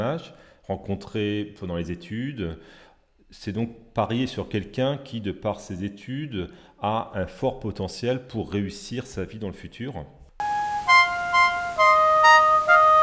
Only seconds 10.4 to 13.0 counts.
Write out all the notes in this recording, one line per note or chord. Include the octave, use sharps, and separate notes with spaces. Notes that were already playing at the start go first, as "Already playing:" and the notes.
Already playing: G#5
F5 C6
C6
D#5 C6
A#5
D#5 F5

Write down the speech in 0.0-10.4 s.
âge, rencontré pendant les études. C'est donc parier sur quelqu'un qui, de par ses études, a un fort potentiel pour réussir sa vie dans le futur.